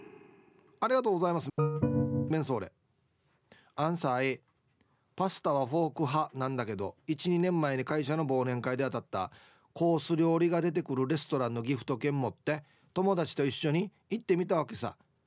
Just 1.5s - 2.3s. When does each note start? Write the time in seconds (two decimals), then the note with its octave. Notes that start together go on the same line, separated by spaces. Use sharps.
1.58 D3 A#4 D#6
1.81 F#2 A2 C#3 A#3 D4 B4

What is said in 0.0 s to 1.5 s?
ありがとうございます。